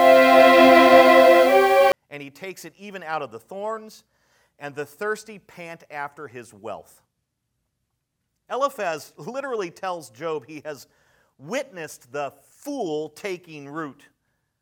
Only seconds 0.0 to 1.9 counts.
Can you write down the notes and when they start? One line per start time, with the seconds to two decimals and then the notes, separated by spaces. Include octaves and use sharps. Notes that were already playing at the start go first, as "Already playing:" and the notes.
Already playing: C4 F4 C5 E5
1.52 G4 C#5 G5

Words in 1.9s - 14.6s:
and he takes it even out of the thorns, and the thirsty pant after his wealth. Eliphaz literally tells Job he has witnessed the fool taking root.